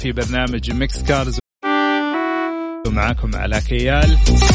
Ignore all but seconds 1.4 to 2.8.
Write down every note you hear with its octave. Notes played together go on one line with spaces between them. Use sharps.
D4 G4
E4 F#4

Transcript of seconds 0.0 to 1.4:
في برنامج ميكس كارز